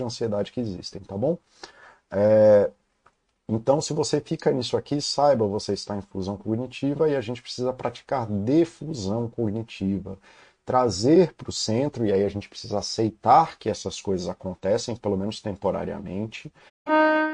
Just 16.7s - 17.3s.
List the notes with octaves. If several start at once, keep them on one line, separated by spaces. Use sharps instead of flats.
D#4